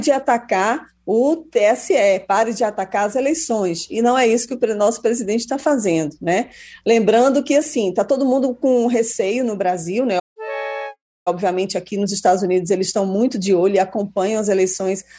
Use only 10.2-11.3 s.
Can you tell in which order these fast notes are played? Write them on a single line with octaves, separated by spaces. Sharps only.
A4 D#5 C#5 G#5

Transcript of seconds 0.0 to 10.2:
de atacar o TSE, pare de atacar as eleições. E não é isso que o nosso presidente está fazendo, né? Lembrando que, assim, está todo mundo com receio no Brasil, né?